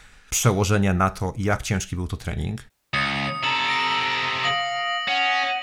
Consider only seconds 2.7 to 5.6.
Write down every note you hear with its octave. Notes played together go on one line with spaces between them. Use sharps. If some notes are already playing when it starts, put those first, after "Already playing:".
C#2 D#6 C#7
C3 A4 A#5 F#7
A#6 D7
F5 D#6 A#6 F#7
C#4 F#5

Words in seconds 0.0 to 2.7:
przełożenia na to, jak ciężki był to trening.